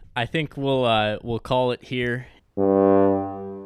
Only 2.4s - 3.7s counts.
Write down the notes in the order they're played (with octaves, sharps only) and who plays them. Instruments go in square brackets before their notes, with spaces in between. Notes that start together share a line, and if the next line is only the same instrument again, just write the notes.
[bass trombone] G2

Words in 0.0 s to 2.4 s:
I think we'll uh, we'll call it here.